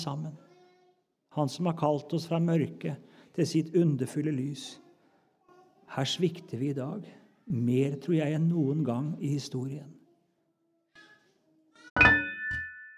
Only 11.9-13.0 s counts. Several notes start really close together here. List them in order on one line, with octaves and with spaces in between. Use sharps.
F#6 D#7 A6